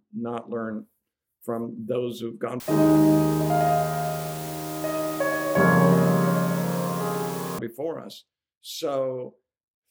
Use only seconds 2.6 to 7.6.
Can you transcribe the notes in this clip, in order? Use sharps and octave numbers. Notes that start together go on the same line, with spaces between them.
D#2 D#3 G#3 D#4 D#5
D#5
F5
D#5
D#5
C#5
F2 C#3 G3 A#3 C#5
D#5
C#5
C5
G#4